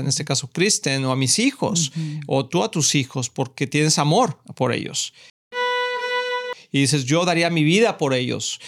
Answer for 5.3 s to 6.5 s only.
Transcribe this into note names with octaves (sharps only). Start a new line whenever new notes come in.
B4
B4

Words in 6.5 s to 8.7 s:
Y dices, yo daría mi vida por ellos.